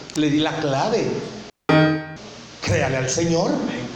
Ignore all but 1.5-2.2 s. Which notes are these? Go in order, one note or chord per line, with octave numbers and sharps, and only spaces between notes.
D#3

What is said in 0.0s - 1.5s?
le di la clave.